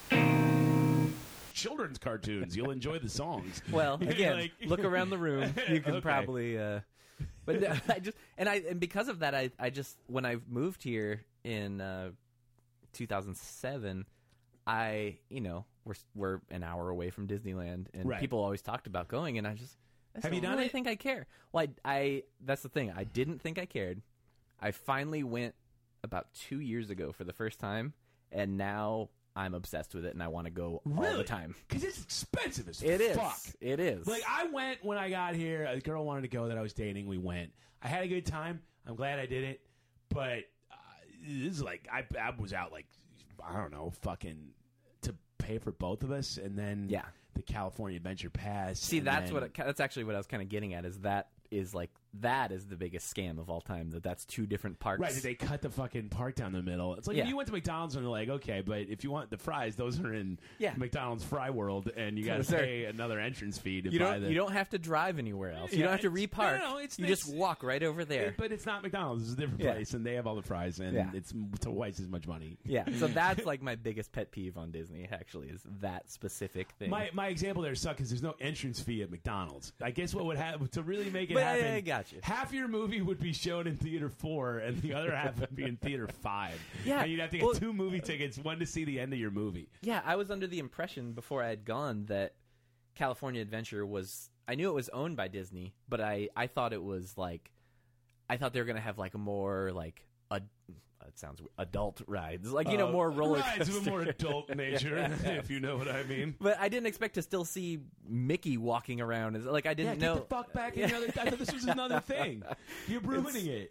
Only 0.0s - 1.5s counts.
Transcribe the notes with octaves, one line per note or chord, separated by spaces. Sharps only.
B2 D#3 A#3 C4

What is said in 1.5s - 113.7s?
children's cartoons. You'll enjoy the songs." Well, again, Like- look around the room. You can Okay. probably. Uh, but no, I just and I and because of that, I I just when I moved here in uh, 2007, I you know we're we're an hour away from Disneyland, and Right. people always talked about going, and I just I Have you don't done really it? Think I care? Well, I, I that's the thing. I didn't think I cared. I finally went about two years ago for the first time, and now I'm obsessed with it, and I want to go all the time. because it's expensive as It is. fuck. It is. Like I went when I got here. A girl wanted to go that I was dating. We went. I had a good time. I'm glad I did it. But uh, this is like I, I was out like I don't know, fucking to pay for both of us, and then Yeah. The California Adventure Pass. See, that's then- what it, that's actually what I was kind of getting at. Is that is like that is the biggest scam of all time. That that's two different parks. Right, did they cut the fucking park down the middle? It's like Yeah. if you went to McDonald's and they're like, okay, but if you want the fries, those are in Yeah. McDonald's Fry World, and you got to pay another entrance fee to you buy don't the. you don't have to drive anywhere else. You Yeah, don't have to it's- repark. no, no, it's- you it's- just walk right over there. But it's not McDonald's. It's a different Yeah. place, and they have all the fries, and Yeah. it's twice as much money. yeah, so that's like my biggest pet peeve on Disney. Actually, is that specific thing. My my example there sucks because there's no entrance fee at McDonald's. I guess what would happen to really make it But I- happen? I got you. Half your movie would be shown in theater four, and the other half would be in theater five. Yeah, and you'd have to get well- two movie tickets, one to see the end of your movie. Yeah, I was under the impression before I had gone that California Adventure was. I knew it was owned by Disney, but I I thought it was like, I thought they were gonna have like a more like a. It sounds adult rides, like you know, more roller Uh, rides of a more adult nature, if you know what I mean. But I didn't expect to still see Mickey walking around. Is- Like I Yeah, didn't get know. the fuck back in the other. I thought this was another thing. You're ruining it.